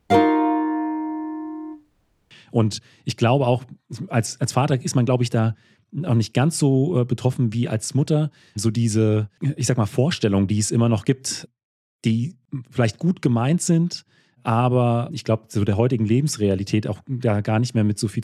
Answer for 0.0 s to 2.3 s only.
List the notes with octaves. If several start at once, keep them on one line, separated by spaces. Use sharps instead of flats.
D#4 F4 F#4 A#4 F5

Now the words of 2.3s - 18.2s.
Und ich glaube auch, als, als Vater ist man, glaube ich, da auch nicht ganz so äh, betroffen wie als Mutter. So diese, ich sag mal, Vorstellungen, die es immer noch gibt, die vielleicht gut gemeint sind, aber ich glaube, so der heutigen Lebensrealität auch da gar nicht mehr mit so viel